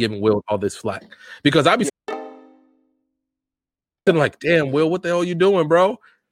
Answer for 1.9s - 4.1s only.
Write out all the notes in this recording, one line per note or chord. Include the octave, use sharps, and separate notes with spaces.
C4 D#4 A4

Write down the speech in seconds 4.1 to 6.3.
sitting like, damn, Will, what the hell are you doing, bro?